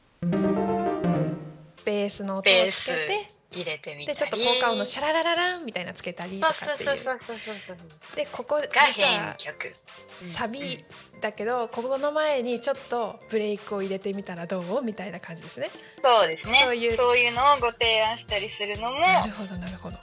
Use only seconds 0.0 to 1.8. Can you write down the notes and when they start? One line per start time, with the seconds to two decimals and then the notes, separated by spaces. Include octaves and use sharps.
0.22 F3
0.32 G3 D#4 G4
0.44 D#4 G4
0.56 F4 A4
0.68 F4 A4
0.79 F4
0.86 D#4 G4
1.04 F3 D4 F4
1.13 D#3 C4 D#4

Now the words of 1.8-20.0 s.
ベースの音をつけて入れてみ。でちょっと効果音のシャラララランみたいなつけたりとかっていう。でここが実編は曲。サビだけどここの前にちょっとブレイクを入れてみたらどうみたいな感じですね。そうですね。そういうそういうのをご提案したりするのもなるほどなるほど。